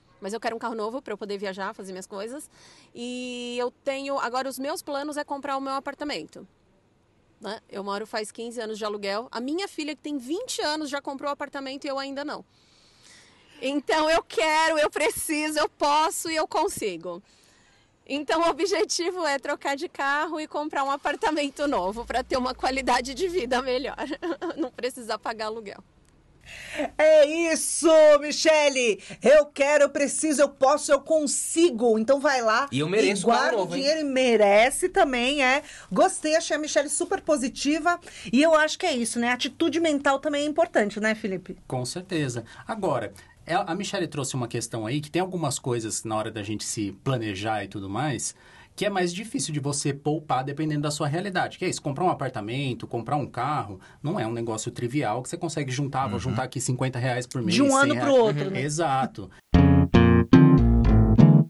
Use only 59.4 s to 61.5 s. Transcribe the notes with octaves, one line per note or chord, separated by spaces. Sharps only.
F2 C#3
F2 A#2
D3 D#3 F3 C4
A#1 A#2
G#1 A2
D3 E3 G#3 A#3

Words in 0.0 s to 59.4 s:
Mas eu quero um carro novo para eu poder viajar, fazer minhas coisas. E eu tenho. Agora, os meus planos é comprar o meu apartamento. Né? Eu moro faz 15 anos de aluguel. A minha filha, que tem 20 anos, já comprou o apartamento e eu ainda não. Então eu quero, eu preciso, eu posso e eu consigo. Então o objetivo é trocar de carro e comprar um apartamento novo para ter uma qualidade de vida melhor. Não precisar pagar aluguel. É isso, Michele! Eu quero, eu preciso, eu posso, eu consigo. Então vai lá E eu mereço e guarda o novo, hein? dinheiro e merece também, é. Gostei, achei a Michele super positiva. E eu acho que é isso, né? Atitude mental também é importante, né, Felipe? Com certeza. Agora, é- a Michelle trouxe uma questão aí que tem algumas coisas na hora da gente se planejar e tudo mais que é mais difícil de você poupar dependendo da sua realidade. Que é isso, comprar um apartamento, comprar um carro, não é um negócio trivial que você consegue juntar, vou juntar aqui 50 reais por mês. De um 100 ano reais. pro outro, né? Exato.